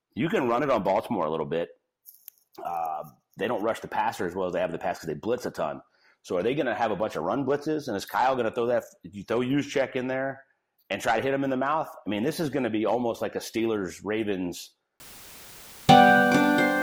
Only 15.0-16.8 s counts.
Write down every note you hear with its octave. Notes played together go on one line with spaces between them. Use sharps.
G3 B3 G4 F#5
D4 D6
C5